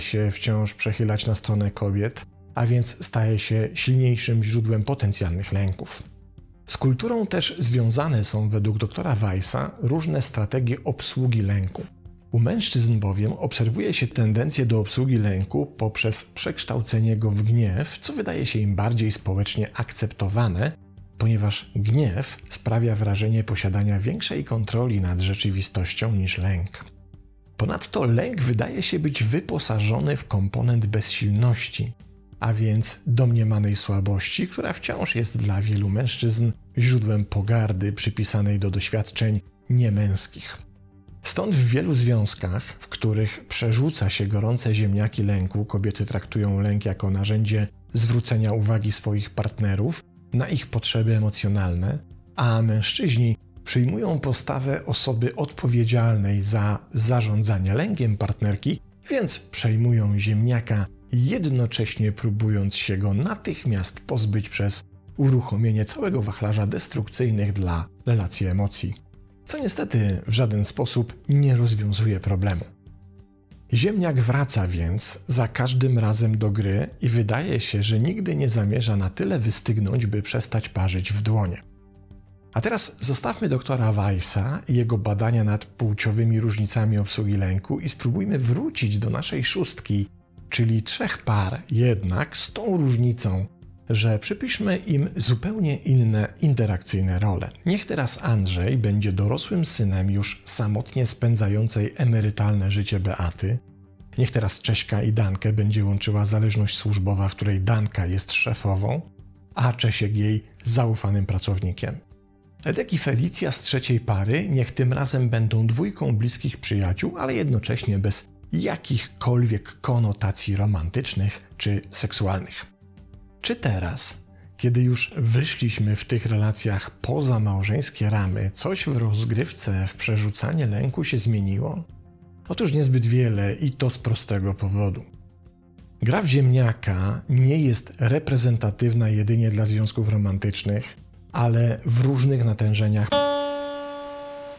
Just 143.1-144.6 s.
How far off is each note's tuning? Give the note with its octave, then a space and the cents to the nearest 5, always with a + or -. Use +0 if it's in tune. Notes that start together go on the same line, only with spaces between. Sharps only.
D4 -45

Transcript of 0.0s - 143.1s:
się wciąż przechylać na stronę kobiet, a więc staje się silniejszym źródłem potencjalnych lęków. Z kulturą też związane są według doktora Weissa różne strategie obsługi lęku. U mężczyzn bowiem obserwuje się tendencję do obsługi lęku poprzez przekształcenie go w gniew, co wydaje się im bardziej społecznie akceptowane ponieważ gniew sprawia wrażenie posiadania większej kontroli nad rzeczywistością niż lęk. Ponadto lęk wydaje się być wyposażony w komponent bezsilności, a więc domniemanej słabości, która wciąż jest dla wielu mężczyzn źródłem pogardy przypisanej do doświadczeń niemęskich. Stąd w wielu związkach, w których przerzuca się gorące ziemniaki lęku, kobiety traktują lęk jako narzędzie zwrócenia uwagi swoich partnerów, na ich potrzeby emocjonalne, a mężczyźni przyjmują postawę osoby odpowiedzialnej za zarządzanie lękiem partnerki, więc przejmują ziemniaka, jednocześnie próbując się go natychmiast pozbyć przez uruchomienie całego wachlarza destrukcyjnych dla relacji emocji, co niestety w żaden sposób nie rozwiązuje problemu. Ziemniak wraca więc za każdym razem do gry i wydaje się, że nigdy nie zamierza na tyle wystygnąć, by przestać parzyć w dłonie. A teraz zostawmy doktora Weissa i jego badania nad płciowymi różnicami obsługi lęku i spróbujmy wrócić do naszej szóstki, czyli trzech par, jednak z tą różnicą, że przypiszmy im zupełnie inne interakcyjne role. Niech teraz Andrzej będzie dorosłym synem już samotnie spędzającej emerytalne życie Beaty. Niech teraz Cześka i Dankę będzie łączyła zależność służbowa, w której Danka jest szefową, a Czesiek jej zaufanym pracownikiem. Edek i Felicja z trzeciej pary niech tym razem będą dwójką bliskich przyjaciół, ale jednocześnie bez jakichkolwiek konotacji romantycznych czy seksualnych. Czy teraz, kiedy już wyszliśmy w tych relacjach poza małżeńskie ramy, coś w rozgrywce, w przerzucanie lęku się zmieniło? Otóż niezbyt wiele i to z prostego powodu. Gra w ziemniaka nie jest reprezentatywna jedynie dla związków romantycznych, ale w różnych natężeniach